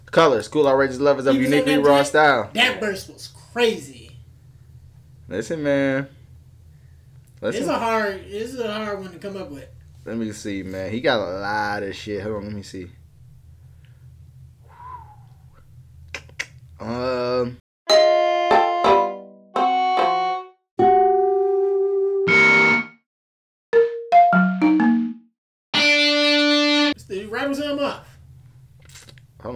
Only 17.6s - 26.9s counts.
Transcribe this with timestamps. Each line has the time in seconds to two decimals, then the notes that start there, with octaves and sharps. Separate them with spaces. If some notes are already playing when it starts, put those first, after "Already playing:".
17.90 F4 G#4 D#5
18.51 A4 G5
18.84 G3 B3 E4
19.56 C4 F#4
19.97 F3 C5
20.79 F#4 G4
22.28 E3 A#3 F6 C#7
23.73 A#4
24.12 F5
24.33 F#3
24.62 D#4
24.80 A#3
25.75 D4 D5